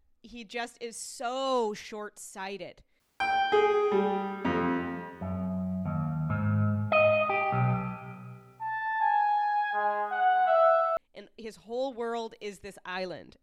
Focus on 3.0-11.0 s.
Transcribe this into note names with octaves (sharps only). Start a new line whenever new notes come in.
G5
G#4
G3
F2
F#2
D#2
G#2
D#5
G4
B1
A5
G#5
G#3
F#5
E5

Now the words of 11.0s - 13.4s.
and his whole world is this island.